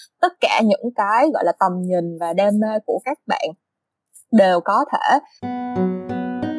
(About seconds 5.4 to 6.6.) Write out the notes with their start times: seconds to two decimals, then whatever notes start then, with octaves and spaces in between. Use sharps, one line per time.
5.43 B3
5.76 F#3
6.09 B3
6.42 D#4